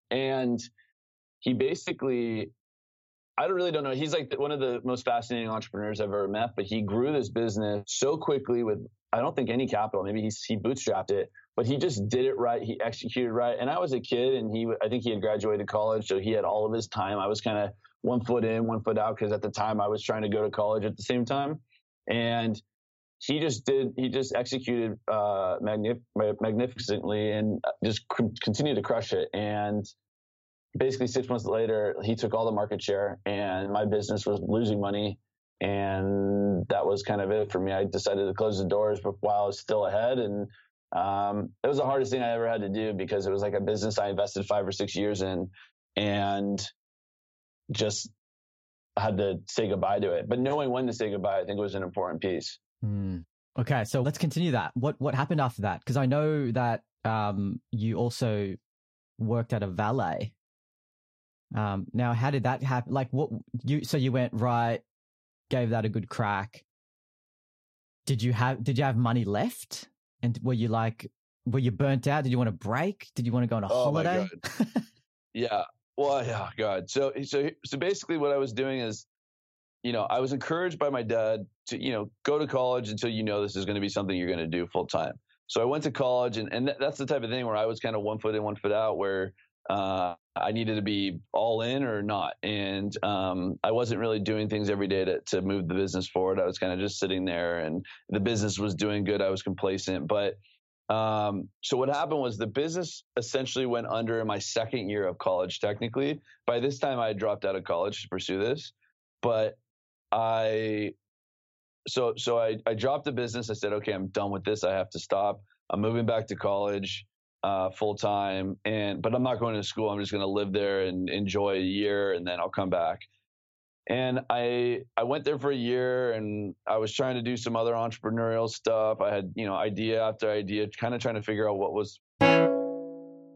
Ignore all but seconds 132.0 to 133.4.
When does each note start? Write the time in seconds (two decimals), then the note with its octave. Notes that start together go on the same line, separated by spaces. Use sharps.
132.21 E3 C#4